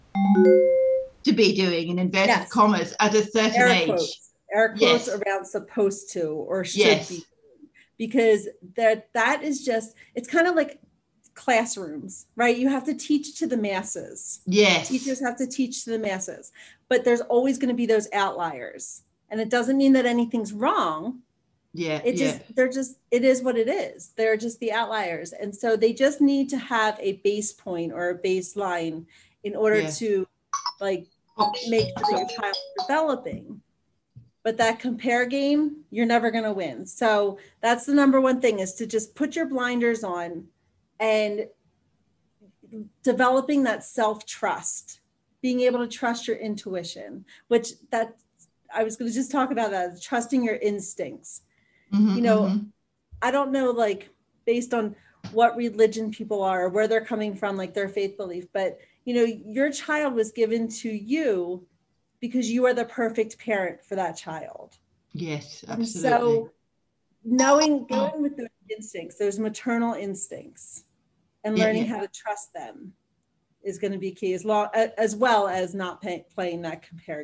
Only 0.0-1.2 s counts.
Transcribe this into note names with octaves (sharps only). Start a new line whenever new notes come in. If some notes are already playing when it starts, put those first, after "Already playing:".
G3
G#3
F#4
C5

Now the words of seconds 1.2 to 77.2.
to be doing in inverted Yes. commas at a certain air age. quotes, air quotes Yes. around supposed to or should Yes. be because that that is just it's kind of like classrooms right you have to teach to the masses Yes. teachers have to teach to the masses but there's always going to be those outliers and it doesn't mean that anything's wrong yeah. it yeah. just they're just it is what it is they're just the outliers and so they just need to have a base point or a baseline in order Yeah. to like make sure that your child is developing. But that compare game, you're never going to win. So that's the number one thing is to just put your blinders on and developing that self trust, being able to trust your intuition, which that I was going to just talk about that trusting your instincts. Mm-hmm, you know, mm-hmm. I don't know, like based on what religion people are or where they're coming from, like their faith belief, but you know, your child was given to you because you are the perfect parent for that child. Yes, absolutely. And so knowing going with those instincts, those maternal instincts, and learning yeah, yeah. how to trust them is going to be key as long as well as not pay, playing that compare